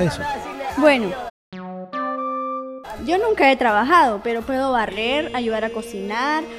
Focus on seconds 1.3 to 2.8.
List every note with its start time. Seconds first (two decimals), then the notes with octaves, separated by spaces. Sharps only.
1.53 F#3
1.93 C4 D5
2.18 D6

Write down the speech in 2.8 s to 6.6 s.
yo nunca he trabajado, pero puedo barrer, ayudar a cocinar